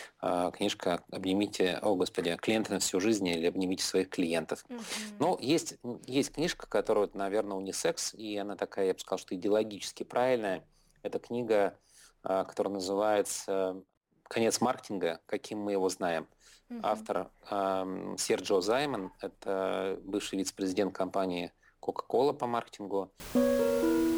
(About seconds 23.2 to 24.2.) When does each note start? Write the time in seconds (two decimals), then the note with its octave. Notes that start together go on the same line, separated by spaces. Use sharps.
23.35 B3 C#5
23.59 A#4
23.83 E4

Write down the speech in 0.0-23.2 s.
а, книжка «Обнимите, о господи, клиенты на всю жизнь» или «Обнимите своих клиентов». Uh-huh. Но есть, есть книжка, которая, наверное, унисекс, и она такая, я бы сказал, что идеологически правильная. Это книга, а, которая называется «Конец маркетинга. Каким мы его знаем». Uh-huh. Автор э, Серджио Займан, это бывший вице-президент компании Coca-Cola по маркетингу.